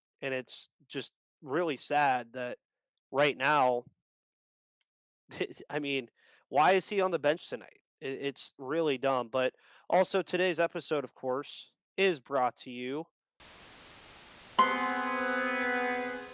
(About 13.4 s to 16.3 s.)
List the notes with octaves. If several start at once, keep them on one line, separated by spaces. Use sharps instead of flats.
B3 C4 G#4 C6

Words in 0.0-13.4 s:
and it's just really sad that right now. I mean, why is he on the bench tonight? It's really dumb. But also, today's episode, of course, is brought to you